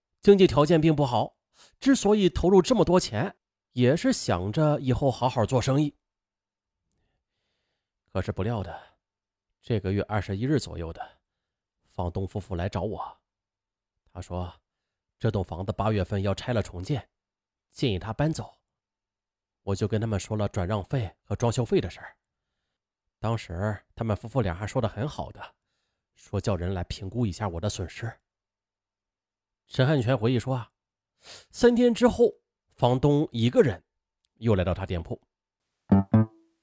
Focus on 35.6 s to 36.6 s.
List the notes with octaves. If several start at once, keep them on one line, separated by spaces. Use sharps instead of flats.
G2
A2